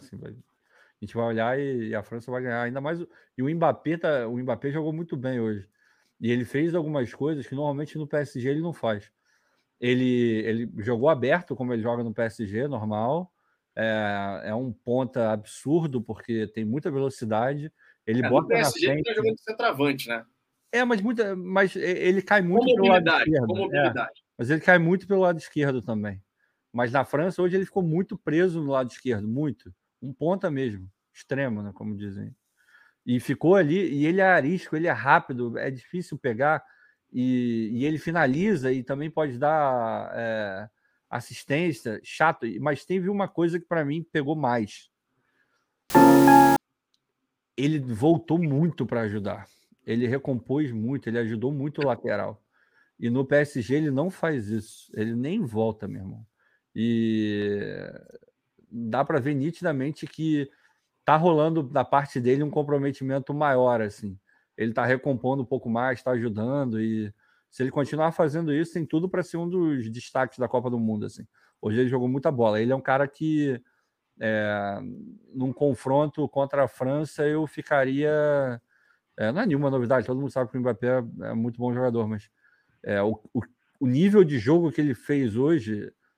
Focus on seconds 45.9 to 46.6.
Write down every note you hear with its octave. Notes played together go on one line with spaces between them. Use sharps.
C#3 F3 A#3 C#4 A5
G#5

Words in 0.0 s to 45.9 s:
Assim, vai, a gente vai olhar e, e, a França vai ganhar. Ainda mais. E o Mbappé, tá, o Mbappé jogou muito bem hoje. E ele fez algumas coisas que normalmente no PSG ele não faz. Ele, ele jogou aberto, como ele joga no PSG, normal. É, é um ponta absurdo, porque tem muita velocidade ele é, bota PSG na frente. Ele tá jogando centroavante, né? É, mas, muita, mas ele cai muito pelo lado esquerdo. É, mas ele cai muito pelo lado esquerdo também. Mas na França, hoje, ele ficou muito preso no lado esquerdo, muito. Um ponta mesmo, extremo, né, como dizem. E ficou ali, e ele é arisco, ele é rápido, é difícil pegar, e, e ele finaliza e também pode dar é, assistência, chato, mas teve uma coisa que para mim pegou mais.